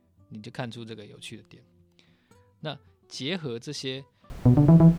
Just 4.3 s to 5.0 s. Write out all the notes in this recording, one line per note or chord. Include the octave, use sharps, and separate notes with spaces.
B2
D3
E3
E3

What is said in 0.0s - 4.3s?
你就看出这个有趣的点。那结合这些